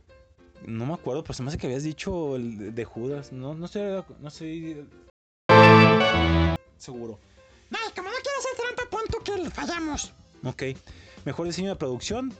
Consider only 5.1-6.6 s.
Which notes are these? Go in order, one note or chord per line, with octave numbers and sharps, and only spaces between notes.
A2 E3 A4 C5 D6
E7
C#5 F#5
E2